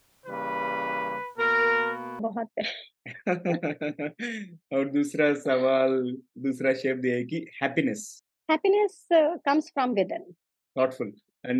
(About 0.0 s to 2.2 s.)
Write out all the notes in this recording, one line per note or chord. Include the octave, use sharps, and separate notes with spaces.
C#3 E3 G3 A#3 B4
B2 A#3 A#4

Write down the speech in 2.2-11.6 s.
बहुत है। और दूसरा सवाल दूसरा शब्द है कि happiness happiness comes from within. And